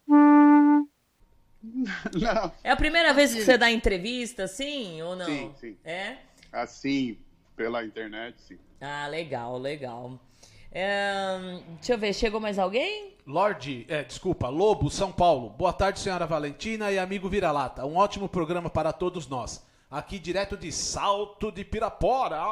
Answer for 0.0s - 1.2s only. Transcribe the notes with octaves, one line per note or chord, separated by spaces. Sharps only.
D4